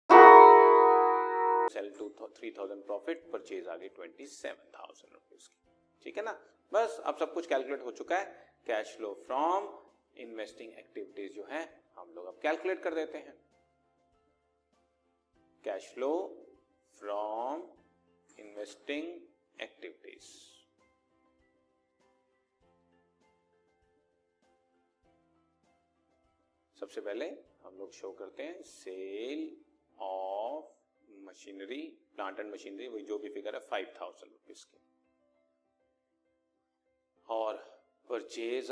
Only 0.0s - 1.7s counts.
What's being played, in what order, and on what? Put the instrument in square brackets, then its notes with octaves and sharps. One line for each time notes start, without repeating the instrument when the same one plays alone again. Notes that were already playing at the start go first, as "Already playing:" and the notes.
[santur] E4 F#4 G#4 A#4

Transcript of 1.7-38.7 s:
sale two three thousand profit purchase आ गई ट्वेंटी सेवन थाउज़ेंड रुपीज़ की। ठीक है ना? बस अब सब कुछ कैलकुलेट हो चुका है। Cash flow from investing activities जो है, हम लोग अब कैलकुलेट कर देते हैं। Cash flow from investing activities सबसे पहले हम लोग शो करते हैं sale of machinery plant and machinery वही जो भी फिगर है फाइव थाउज़ेंड रुपीज़ की। और purchase